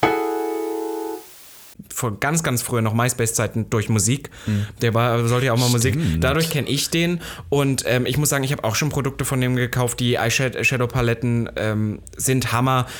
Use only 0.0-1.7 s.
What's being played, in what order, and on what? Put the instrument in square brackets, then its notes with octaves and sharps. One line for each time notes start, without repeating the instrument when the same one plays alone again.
[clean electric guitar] E4 F#4 G#4 A4 F#5